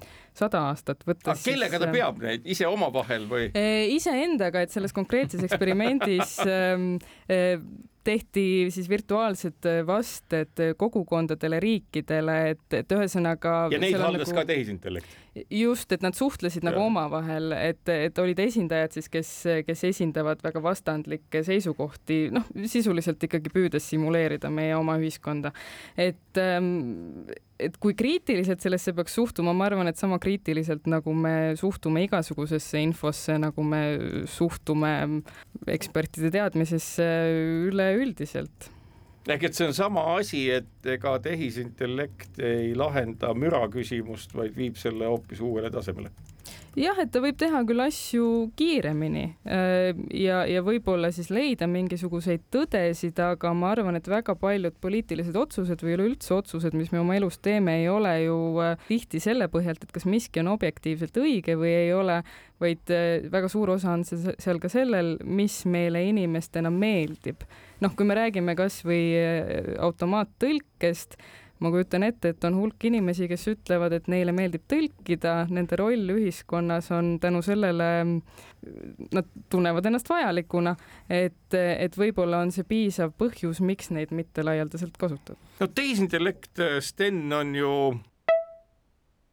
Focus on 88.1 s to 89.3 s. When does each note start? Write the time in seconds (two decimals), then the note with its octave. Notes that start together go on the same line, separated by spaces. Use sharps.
88.29 E5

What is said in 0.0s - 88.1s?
sada aastat. aga kellega ta peab neid, ise omavahel või? Äh, iseendaga, et selles konkreetses eksperimendis ähm, äh, tehti siis virtuaalsed vasted kogukondadele, riikidele, et, et ühesõnaga. ja neid haldas nagu, ka tehisintellekt? just, et nad suhtlesid ja. nagu omavahel, et, et olid esindajad siis, kes, kes esindavad väga vastandlikke seisukohti, noh, sisuliselt ikkagi püüdes simuleerida meie oma ühiskonda. et ähm, et kui kriitiliselt sellesse peaks suhtuma, ma arvan, et sama kriitiliselt, nagu me suhtume igasugusesse infosse, nagu me suhtume ekspertide teadmisesse üleüldiselt. Ehk et see on sama asi, et ega tehisintellekt ei lahenda müra küsimust, vaid viib selle hoopis uuele tasemele jah, et ta võib teha küll asju kiiremini äh, ja, ja võib-olla siis leida mingisuguseid tõdesid, aga ma arvan, et väga paljud poliitilised otsused või üleüldse otsused, mis me oma elus teeme, ei ole ju äh, tihti selle põhjalt, et kas miski on objektiivselt õige või ei ole, vaid äh, väga suur osa on seal ka sellel, mis meile inimestena meeldib. noh, kui me räägime kasvõi automaattõlkest ma kujutan ette, et on hulk inimesi, kes ütlevad, et neile meeldib tõlkida, nende roll ühiskonnas on tänu sellele, nad tunnevad ennast vajalikuna, et, et võib-olla on see piisav põhjus, miks neid mitte laialdaselt kasutada. no tehisintellekt, Sten on ju